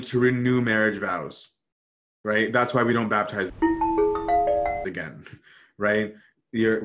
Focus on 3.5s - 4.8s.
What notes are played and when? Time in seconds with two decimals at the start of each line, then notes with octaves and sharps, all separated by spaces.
3.62 E4
3.81 A5
3.98 G#4
4.15 D#6
4.28 F5
4.47 D5
4.66 F#5